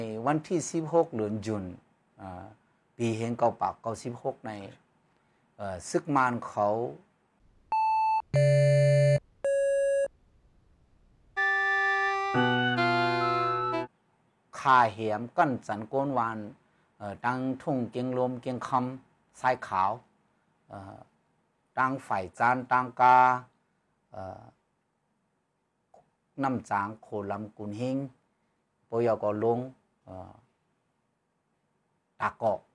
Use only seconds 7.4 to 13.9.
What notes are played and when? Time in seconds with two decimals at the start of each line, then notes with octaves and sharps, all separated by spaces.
7.72 A5
8.34 C#3 D5
9.45 C#5
11.37 G4 A6
12.34 B2 F#5
12.78 F4 F5
13.21 E6
13.73 E4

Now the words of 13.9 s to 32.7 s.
คาเหมกั้นสันโกนวานตั้งทุ่งเกียงลมเกียงคำทรายขาวเอ่อตั้งฝ่ายจานตั้งกาเอ่อน้ำจางโคลำกุนเฮงปอยก็ลงเอ่อตากเกาะ